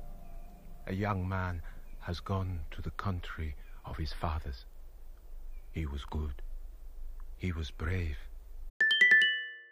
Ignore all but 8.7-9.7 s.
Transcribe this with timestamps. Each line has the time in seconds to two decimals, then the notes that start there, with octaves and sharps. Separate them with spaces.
8.81 A6
8.91 G7
9.01 B6
9.11 A6
9.22 F#7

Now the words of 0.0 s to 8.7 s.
A young man has gone to the country of his fathers. He was good. He was brave.